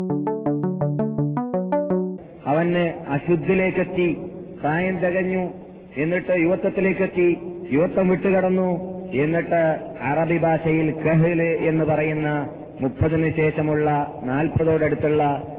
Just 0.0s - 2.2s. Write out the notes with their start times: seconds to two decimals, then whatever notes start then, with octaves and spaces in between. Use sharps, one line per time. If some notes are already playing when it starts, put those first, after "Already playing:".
Already playing: F#3
0.10 D3
0.27 A3
0.46 D3
0.63 F#3
0.81 D3
0.99 A3
1.18 D3
1.37 B3
1.54 F#3
1.72 D4
1.90 F#3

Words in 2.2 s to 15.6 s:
അവന് അശുദ്ധിലേക്കെത്തി പ്രായം തികഞ്ഞു. എന്നിട്ട് യുവത്വത്തിലേക്കെത്തി യുവത്വം വിട്ടുകടന്നു. എന്നിട്ട് അറബി ഭാഷയിൽ കഹ്ല് എന്ന് പറയുന്ന മുപ്പതിനു ശേഷമുള്ള നാൽപ്പതോടടുത്തുള്ള